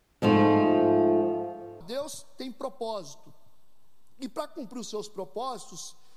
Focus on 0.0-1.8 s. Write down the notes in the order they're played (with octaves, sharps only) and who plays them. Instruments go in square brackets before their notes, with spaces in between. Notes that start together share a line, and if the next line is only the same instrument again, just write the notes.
[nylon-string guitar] G#2 F3 A3 F4